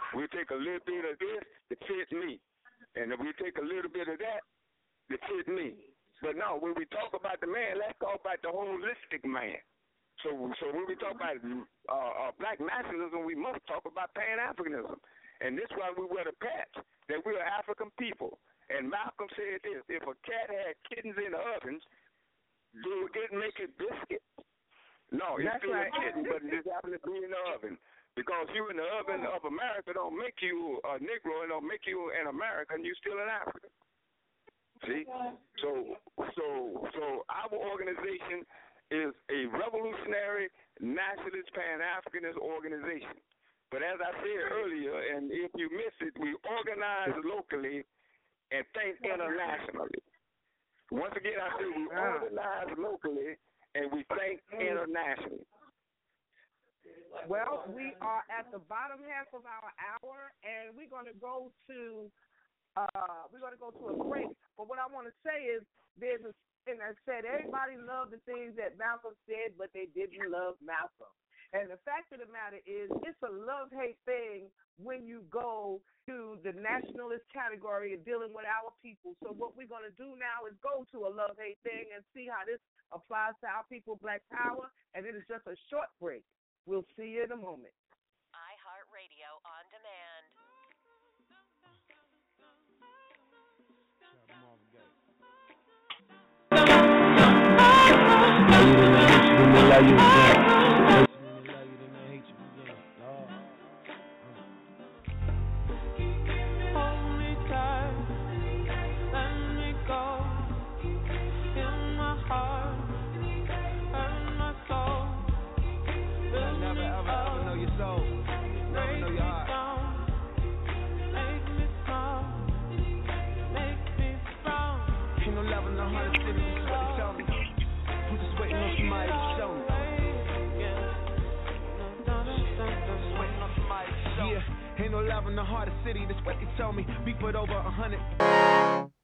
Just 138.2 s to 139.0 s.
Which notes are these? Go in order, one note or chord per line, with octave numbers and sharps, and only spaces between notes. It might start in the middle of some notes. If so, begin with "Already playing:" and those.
Already playing: C#3 F3 G#3 C#4
A#5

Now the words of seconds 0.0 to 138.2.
We take a little bit of this to fit me, and if we take a little bit of that to fit me. But no, when we talk about the man, let's talk about the holistic man. So, so when we talk about uh, uh, black nationalism, we must talk about Pan Africanism, and this is why we wear the patch that we're African people. And Malcolm said this: if a cat had kittens in the ovens, do it make it biscuit? No, it's That's still right. a kitten, but it just happened to be in the oven. Because you in the urban of America don't make you a Negro and don't make you an American. You still an African. See, so so so our organization is a revolutionary nationalist pan Africanist organization. But as I said earlier, and if you miss it, we organize locally and think internationally. Once again, I say we organize locally and we think internationally. Well, we are at the bottom half of our hour, and we're going to go to uh, we're going to go to a break. But what I want to say is, there's a and I said everybody loved the things that Malcolm said, but they didn't love Malcolm. And the fact of the matter is, it's a love hate thing when you go to the nationalist category of dealing with our people. So, what we're going to do now is go to a love hate thing and see how this applies to our people, Black Power. And it is just a short break. We'll see you in a moment. iHeartRadio on demand. Love you again. in the heart of city, that's what they told me. With over a hundred,